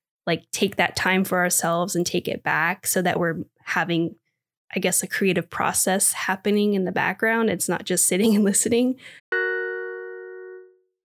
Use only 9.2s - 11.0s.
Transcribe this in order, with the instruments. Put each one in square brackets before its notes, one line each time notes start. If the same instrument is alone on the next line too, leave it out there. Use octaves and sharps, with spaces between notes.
[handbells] F#4 A#4 F#6 A#6